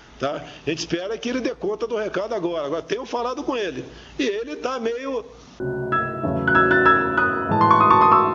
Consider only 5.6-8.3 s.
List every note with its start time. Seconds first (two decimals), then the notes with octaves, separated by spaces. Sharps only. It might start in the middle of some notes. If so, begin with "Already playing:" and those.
Already playing: C#2 C3 F#3 A3 F#6
5.92 E6 G#6
6.23 E2 C#3 F#3 A3
6.47 F#6
6.55 E6 G#6
6.71 F#6 A6
6.86 E6 G#6
7.17 D#6 F#6
7.49 A2 E3 G#3 A5
7.61 C6
7.71 C#6
7.80 C6 D#6
7.90 A5 C#6
8.01 C6 D#6
8.12 C#6 E6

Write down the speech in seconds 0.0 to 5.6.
Tá? A gente espera que ele dê conta do recado agora. Agora, tenho falado com ele. E ele está meio